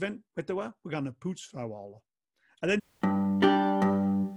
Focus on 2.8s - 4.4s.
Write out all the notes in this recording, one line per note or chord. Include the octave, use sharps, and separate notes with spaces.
G2
G3 D4 G4
G2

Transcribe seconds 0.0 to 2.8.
vent, weet je wat, we gaan een poetsvrouw halen. En dan